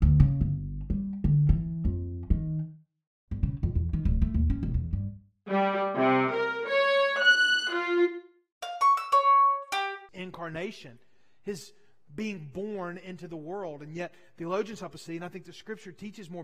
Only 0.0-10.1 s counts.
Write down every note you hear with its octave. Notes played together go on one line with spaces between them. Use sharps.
D2
C#3
G1
G3
D3
E3
F2
D#3
G1
C#3
F2
E2
D#3
D1
A3
D#2
C#4
E1
E2
G2
G3
C3
A#4
C#5
F#6
F4
F5
C#6
E6
C#5
G4